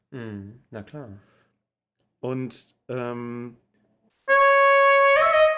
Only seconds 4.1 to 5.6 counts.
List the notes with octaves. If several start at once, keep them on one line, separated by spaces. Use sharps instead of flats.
C#5
D#5
E5
D#5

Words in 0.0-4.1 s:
Mhm. Na klar. Und ähm,